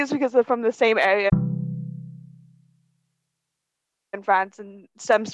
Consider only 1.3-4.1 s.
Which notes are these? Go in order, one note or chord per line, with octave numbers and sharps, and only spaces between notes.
C3 E3 F#3 G3